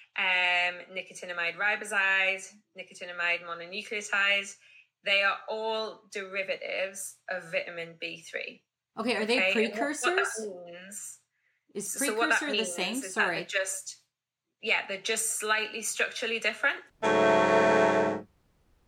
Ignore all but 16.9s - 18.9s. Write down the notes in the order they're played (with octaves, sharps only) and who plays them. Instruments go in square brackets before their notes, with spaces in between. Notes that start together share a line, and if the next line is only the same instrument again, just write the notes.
[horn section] G#2 C#3 F#3 A3